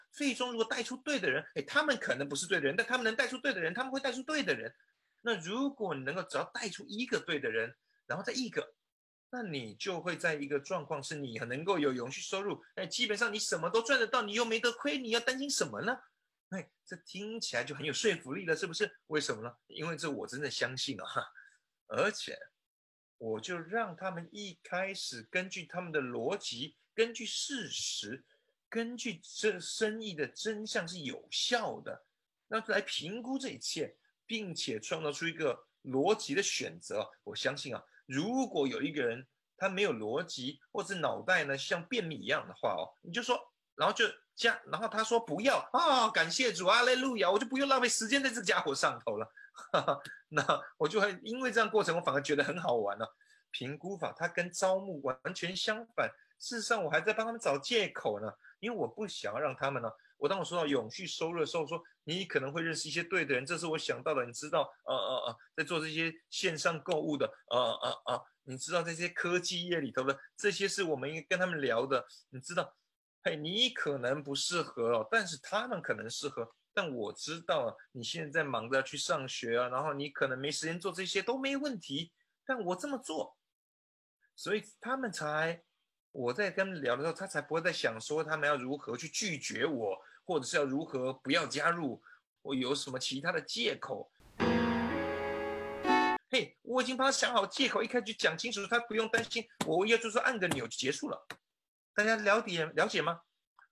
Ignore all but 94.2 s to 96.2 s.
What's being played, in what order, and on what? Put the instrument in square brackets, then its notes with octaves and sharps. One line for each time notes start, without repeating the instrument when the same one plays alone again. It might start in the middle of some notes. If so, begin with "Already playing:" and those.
[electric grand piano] F2 A2 [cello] A#3 [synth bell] G4 B4
[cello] C#4 G#4 [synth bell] E4
[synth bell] C4 D#4 [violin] F#4 A4